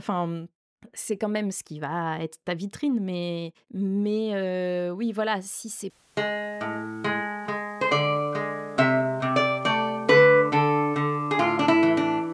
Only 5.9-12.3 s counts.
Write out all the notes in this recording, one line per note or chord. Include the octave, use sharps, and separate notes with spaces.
G#3
A2
G#3
G#3
C5
D3 D5
G#3
C3 E5
C3
D5
A3 D5
D3 B4
D3 A4
D3
G#4
A2 F4
D4
E4
E3
D4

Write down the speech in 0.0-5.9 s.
Enfin, c'est quand même ce qui va être ta vitrine, mais, mais oui, voilà, si c'est